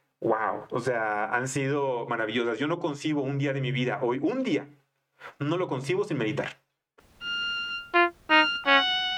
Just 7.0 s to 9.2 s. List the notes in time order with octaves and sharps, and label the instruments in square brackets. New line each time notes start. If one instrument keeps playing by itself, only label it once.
[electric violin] F6
[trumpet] F4
[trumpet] D#4 [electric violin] F6
[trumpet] C#4 [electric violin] F#5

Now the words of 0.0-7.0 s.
wow, o sea, han sido maravillosas. Yo no concibo un día de mi vida, hoy, un día, no lo concibo sin meditar.